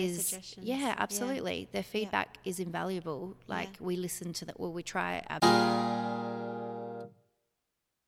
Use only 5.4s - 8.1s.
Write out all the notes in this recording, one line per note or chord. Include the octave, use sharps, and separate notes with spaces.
A#2 G3 F4 G#4 A#4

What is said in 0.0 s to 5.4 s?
is yeah Yeah. absolutely their feedback is invaluable like Yeah. we listen to that well we try our